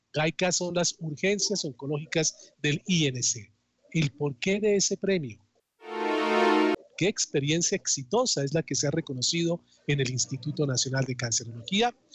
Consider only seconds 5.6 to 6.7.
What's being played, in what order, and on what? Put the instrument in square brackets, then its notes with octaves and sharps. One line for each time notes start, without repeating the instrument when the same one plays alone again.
[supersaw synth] A3 D#4 F4 F#4 A4 A#4